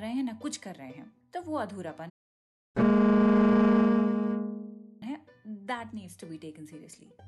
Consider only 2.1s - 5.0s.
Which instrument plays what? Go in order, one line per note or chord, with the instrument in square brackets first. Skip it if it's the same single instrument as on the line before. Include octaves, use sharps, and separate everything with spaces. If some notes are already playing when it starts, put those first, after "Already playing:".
[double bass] G#3 A#3